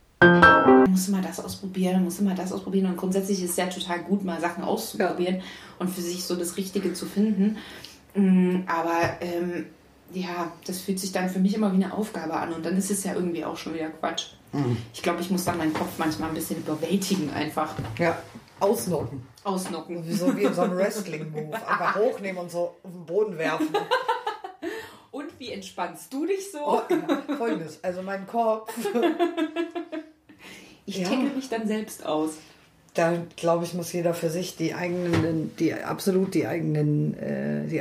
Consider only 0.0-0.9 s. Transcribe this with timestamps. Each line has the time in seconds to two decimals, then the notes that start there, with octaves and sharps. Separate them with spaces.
0.22 F3 G6
0.42 E6 G6
0.65 C4 G4